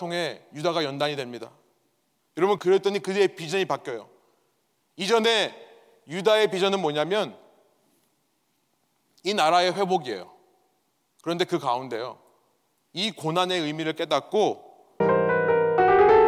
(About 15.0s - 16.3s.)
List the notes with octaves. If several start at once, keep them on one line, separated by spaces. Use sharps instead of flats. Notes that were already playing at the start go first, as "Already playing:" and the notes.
Already playing: G#2 E3 G3 A#4
C5
B4
A#4
F#4
G4
G#4
A4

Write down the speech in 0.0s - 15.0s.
통해 유다가 연단이 됩니다. 여러분 그랬더니 그의 비전이 바뀌어요. 이전에 유다의 비전은 뭐냐면 이 나라의 회복이에요. 그런데 그 가운데요. 이 고난의 의미를 깨닫고